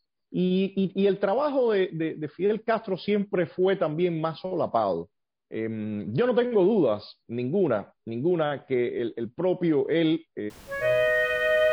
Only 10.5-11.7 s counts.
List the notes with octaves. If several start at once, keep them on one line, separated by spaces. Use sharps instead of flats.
C#5
B2 B4 D#5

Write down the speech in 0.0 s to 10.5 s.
Y, el trabajo de, Fidel Castro siempre fue también más solapado. Em, yo no tengo dudas, ninguna, ninguna, que el, propio él,